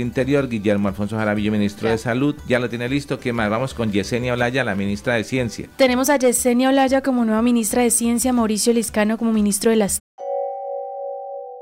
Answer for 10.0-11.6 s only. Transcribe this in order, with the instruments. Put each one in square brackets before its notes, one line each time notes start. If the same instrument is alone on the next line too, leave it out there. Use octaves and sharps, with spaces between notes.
[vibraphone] B4 C#5 F#5 G5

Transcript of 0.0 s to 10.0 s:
Interior, Guillermo Alfonso Jarabillo, ministro de Salud. Ya lo tiene listo. ¿Qué más? Vamos con Yesenia Olaya, la ministra de Ciencia. Tenemos a Yesenia Olaya como nueva ministra de Ciencia, Mauricio Liscano como ministro de las